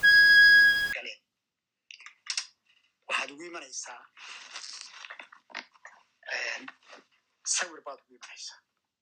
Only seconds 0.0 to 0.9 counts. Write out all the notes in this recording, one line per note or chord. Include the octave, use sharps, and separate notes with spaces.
G#6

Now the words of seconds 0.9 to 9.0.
galeen waxaad ugu imanaysaa sawir baad ugu imanaysaa